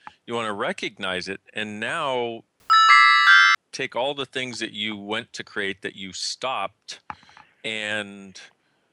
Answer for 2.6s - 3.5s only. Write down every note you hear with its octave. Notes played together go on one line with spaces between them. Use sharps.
E6 A6
D6 G#6 B6 C7
F6 G6 G#6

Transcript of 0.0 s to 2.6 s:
you want to recognize it and now